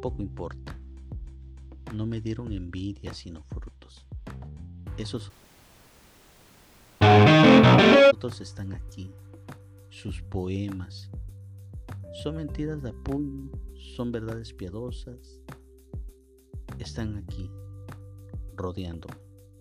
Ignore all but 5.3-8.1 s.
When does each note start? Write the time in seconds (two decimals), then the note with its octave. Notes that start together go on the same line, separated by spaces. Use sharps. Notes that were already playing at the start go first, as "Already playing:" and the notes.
7.02 G#2
7.27 D#3
7.44 A3 C4
7.63 B1
7.79 G3 A3
7.93 C#4